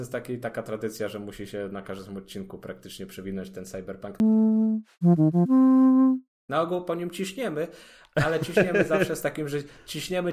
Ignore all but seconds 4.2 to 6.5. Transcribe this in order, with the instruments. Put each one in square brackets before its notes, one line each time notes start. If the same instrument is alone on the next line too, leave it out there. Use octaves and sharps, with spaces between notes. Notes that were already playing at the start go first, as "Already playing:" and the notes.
Already playing: [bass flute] A3
F3
D#3
F3
C4